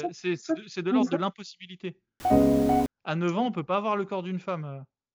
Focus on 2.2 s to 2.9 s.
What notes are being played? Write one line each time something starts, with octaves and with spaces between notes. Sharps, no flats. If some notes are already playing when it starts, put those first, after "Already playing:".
F#5
C#2 C#3 G#3 B3 D#5
F#5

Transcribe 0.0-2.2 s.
C'est de l'ordre de l'impossibilité.